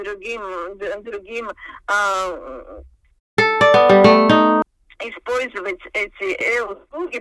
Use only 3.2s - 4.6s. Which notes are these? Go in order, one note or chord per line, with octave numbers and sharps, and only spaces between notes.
A4
D5
B3
G3
A3
D#4